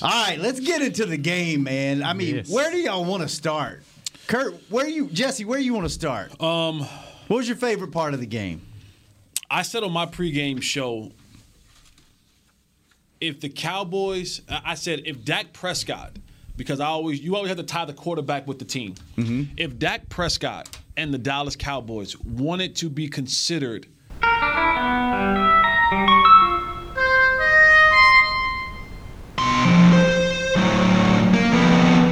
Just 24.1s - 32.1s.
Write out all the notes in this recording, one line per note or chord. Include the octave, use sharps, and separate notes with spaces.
A#4
D4
E4
B3
G3
E5
A#5
G3
C#6
E6
F4
C5
D#5
C6
B2 C6
F3 D4
C5
A2 F#3
A#3
F2 B3